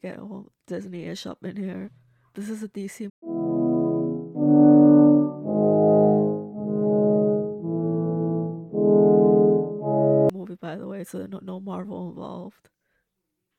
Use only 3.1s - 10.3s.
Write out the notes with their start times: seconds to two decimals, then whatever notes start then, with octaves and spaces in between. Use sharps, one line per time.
3.24 E2 C#3 G#3 B3 E4
4.34 D3 F#3 B3 D4
5.42 G#1 G#2 G#3
6.52 G#1 F#2 C#3 G#3
7.60 B1 A2 E3
8.69 E2 D3 G#3
9.79 C#3 G#3 C#4 E4 G#4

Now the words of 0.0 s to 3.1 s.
get all Disney-ish up in here. This is a DC